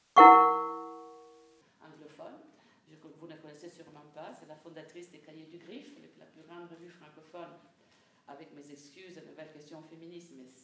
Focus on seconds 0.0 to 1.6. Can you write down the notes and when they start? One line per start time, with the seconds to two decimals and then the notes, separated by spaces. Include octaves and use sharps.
0.17 E4 A#4 F#5 C#6